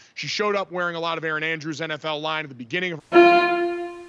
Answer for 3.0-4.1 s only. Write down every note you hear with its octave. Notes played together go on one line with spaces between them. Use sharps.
F4